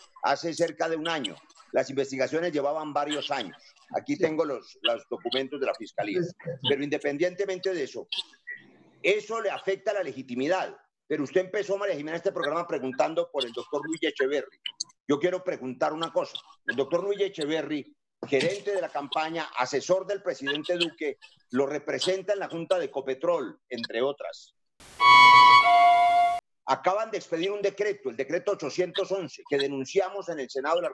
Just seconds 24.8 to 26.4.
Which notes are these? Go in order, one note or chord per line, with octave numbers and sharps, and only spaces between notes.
B5 C#6
F5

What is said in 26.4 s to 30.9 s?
Acaban de expedir un decreto, el decreto 811, que denunciamos en el Senado de la